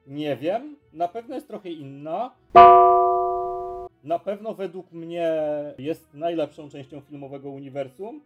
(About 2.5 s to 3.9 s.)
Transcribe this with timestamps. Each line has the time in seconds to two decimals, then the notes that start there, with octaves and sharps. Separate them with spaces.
2.55 F#4 B4 F5 B5 D6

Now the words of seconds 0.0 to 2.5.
Nie wiem. Na pewno jest trochę inna.